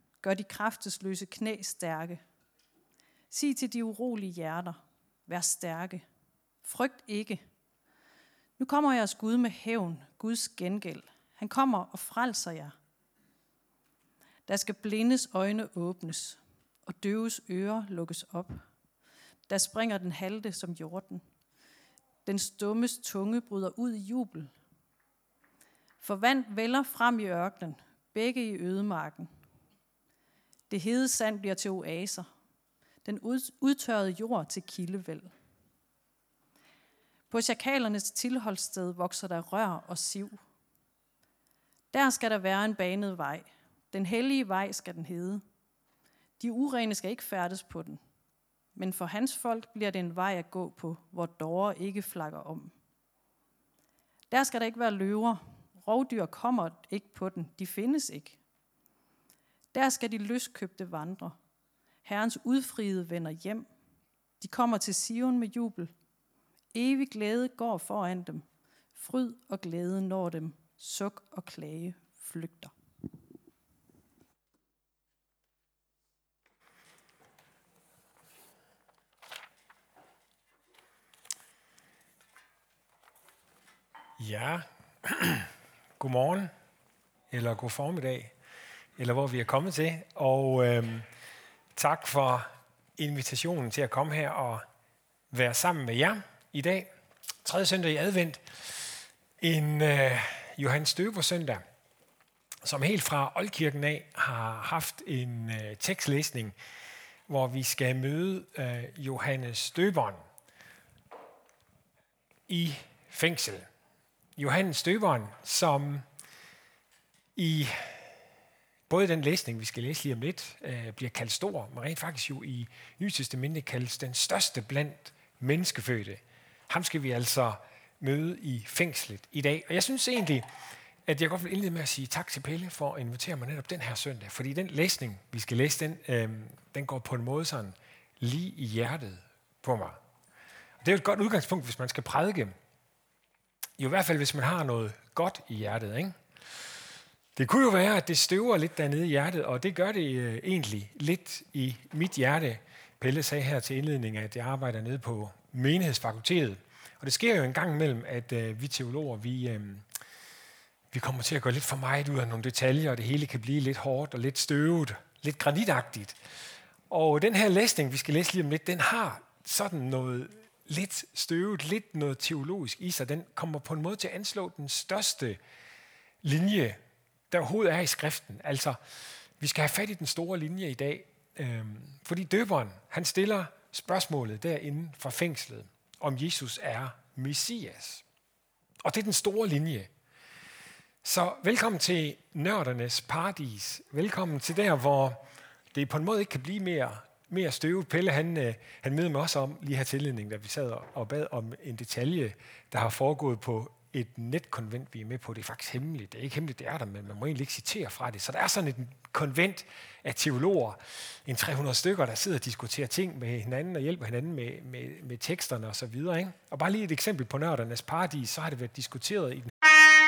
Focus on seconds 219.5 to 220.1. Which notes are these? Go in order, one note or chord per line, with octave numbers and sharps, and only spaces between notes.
D#4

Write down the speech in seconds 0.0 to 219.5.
gør de kraftesløse knæ stærke. Sig til de urolige hjerter, vær stærke. Frygt ikke. Nu kommer jeres Gud med hævn, Guds gengæld. Han kommer og frelser jer. Der skal blindes øjne åbnes, og døves ører lukkes op. Der springer den halte som jorden. Den stummes tunge bryder ud i jubel. For vand vælger frem i ørkenen, begge i ødemarken. Det hede sand bliver til oaser. Den udtørrede jord til kildevæld. På chakalernes tilholdssted vokser der rør og siv. Der skal der være en banet vej. Den hellige vej skal den hedde. De urene skal ikke færdes på den. Men for hans folk bliver det en vej at gå på, hvor dårer ikke flakker om. Der skal der ikke være løver. Rovdyr kommer ikke på den. De findes ikke. Der skal de løskøbte vandre. Herrens udfriede vender hjem. De kommer til Sion med jubel. Evig glæde går foran dem. Fryd og glæde når dem. Suk og klage flygter. Ja, godmorgen, eller god formiddag, eller hvor vi er kommet til. Og øh, tak for invitationen til at komme her og være sammen med jer i dag. 3. søndag i advent. En øh, Johannes Støber søndag, som helt fra Oldkirken af har haft en øh, tekstlæsning, hvor vi skal møde øh, Johannes Støberen i fængsel. Johannes Støberen, som i både den læsning, vi skal læse lige om lidt, øh, bliver kaldt stor, men rent faktisk jo i Nye Testamente kaldes den største blandt menneskefødte. Ham skal vi altså møde i fængslet i dag. Og jeg synes egentlig, at jeg godt vil indlede med at sige tak til Pelle for at invitere mig netop den her søndag. Fordi den læsning, vi skal læse, den, øh, den går på en måde sådan lige i hjertet på mig. Og det er jo et godt udgangspunkt, hvis man skal prædike. Jo i hvert fald, hvis man har noget godt i hjertet. Ikke? Det kunne jo være, at det støver lidt dernede i hjertet, og det gør det øh, egentlig lidt i mit hjerte. Pelle sagde her til indledning, at jeg arbejder nede på menighedsfakultetet. Og det sker jo en gang imellem, at øh, vi teologer, vi, øh, vi kommer til at gå lidt for meget ud af nogle detaljer, og det hele kan blive lidt hårdt og lidt støvet, lidt granitagtigt. Og den her læsning, vi skal læse lige om lidt, den har sådan noget lidt støvet, lidt noget teologisk i sig. Den kommer på en måde til at anslå den største linje, der overhovedet er i skriften. Altså, vi skal have fat i den store linje i dag, øh, fordi døberen, han stiller spørgsmålet derinde fra fængslet, om Jesus er Messias. Og det er den store linje. Så velkommen til nørdernes paradis. Velkommen til der, hvor det på en måde ikke kan blive mere, mere støvet. Pelle, han, øh, han mødte mig også om lige her tilledning, da vi sad og bad om en detalje, der har foregået på et netkonvent, vi er med på. Det er faktisk hemmeligt. Det er ikke hemmeligt, det er der, men man må egentlig ikke citere fra det. Så der er sådan et konvent af teologer, en 300 stykker, der sidder og diskuterer ting med hinanden og hjælper hinanden med, med, med teksterne og så videre. Ikke? Og bare lige et eksempel på nørdernes paradis, så har det været diskuteret i den